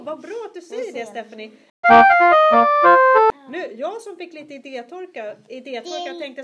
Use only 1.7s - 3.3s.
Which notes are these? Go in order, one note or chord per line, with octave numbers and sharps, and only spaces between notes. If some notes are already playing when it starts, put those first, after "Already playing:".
F5
A#3 G5
F5
F4
D#5
A#3 D5
F4 C5
A4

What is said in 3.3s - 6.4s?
Nu, jag som fick lite idétorka, idétorka Det- tänkte